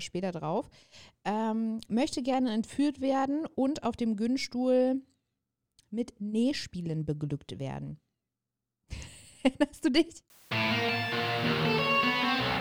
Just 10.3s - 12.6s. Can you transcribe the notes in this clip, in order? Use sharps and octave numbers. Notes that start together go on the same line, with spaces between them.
A2
A#3
A5
A#2
D#2
A4
C#5
B3
C4
B1